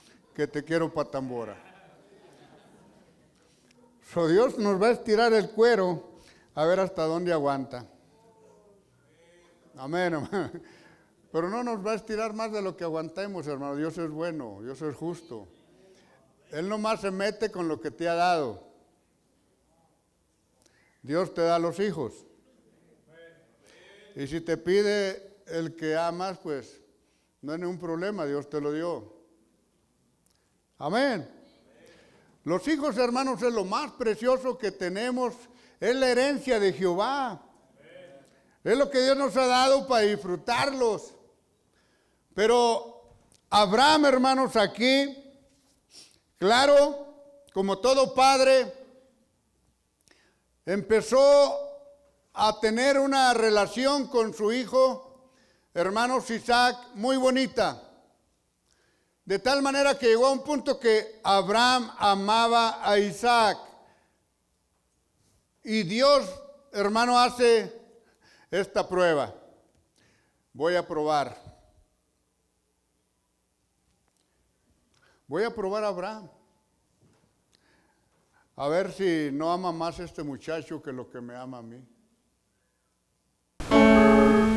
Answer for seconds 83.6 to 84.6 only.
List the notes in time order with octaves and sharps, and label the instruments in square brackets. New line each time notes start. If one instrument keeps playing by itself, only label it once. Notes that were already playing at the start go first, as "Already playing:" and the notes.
[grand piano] A3 [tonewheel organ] C#4
[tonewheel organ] G#4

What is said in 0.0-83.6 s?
que te quiero patambora. So Dios nos va a estirar el cuero a ver hasta dónde aguanta. Amén, Pero no nos va a estirar más de lo que aguantemos, hermano. Dios es bueno, Dios es justo. Él nomás se mete con lo que te ha dado. Dios te da los hijos. Y si te pide el que amas, pues no hay ningún problema, Dios te lo dio. Amén. Los hijos, hermanos, es lo más precioso que tenemos, es la herencia de Jehová. Es lo que Dios nos ha dado para disfrutarlos. Pero Abraham, hermanos, aquí, claro, como todo padre, empezó a tener una relación con su hijo, hermanos Isaac, muy bonita. De tal manera que llegó a un punto que Abraham amaba a Isaac. Y Dios, hermano, hace esta prueba. Voy a probar. Voy a probar a Abraham. A ver si no ama más este muchacho que lo que me ama a mí.